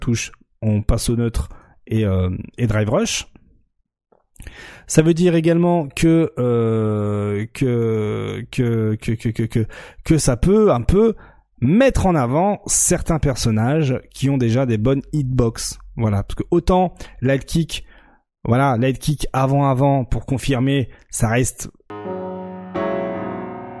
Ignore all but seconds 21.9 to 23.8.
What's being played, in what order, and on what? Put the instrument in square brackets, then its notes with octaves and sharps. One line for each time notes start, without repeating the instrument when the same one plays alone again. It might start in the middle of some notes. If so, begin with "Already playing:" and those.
Already playing: [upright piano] G#2 G#3
F#2 F#3
[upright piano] C#2 C#3 [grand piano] F#3 E4 C#5
[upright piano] B2
G#2
B2